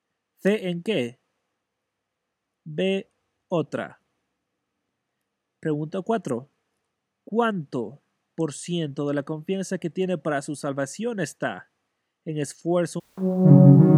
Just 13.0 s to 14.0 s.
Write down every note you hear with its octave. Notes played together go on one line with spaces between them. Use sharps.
F#3
D#3
C#3
C#3
D#3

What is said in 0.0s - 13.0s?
¿Fe en qué? B. Otra. Pregunta 4 cuánto por ciento de la confianza que tiene para su salvación está en esfuerzo